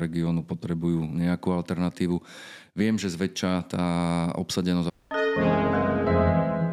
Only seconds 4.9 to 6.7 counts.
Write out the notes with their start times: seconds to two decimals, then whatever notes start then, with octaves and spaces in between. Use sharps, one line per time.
5.11 C#4 A4 D#5
5.36 F#1 C2 E3 G#3
5.72 G3 A3 B4
6.06 F2 C5 E5
6.27 E3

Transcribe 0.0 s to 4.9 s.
regiónu potrebujú nejakú alternatívu. Viem, že zväčša tá obsadenosť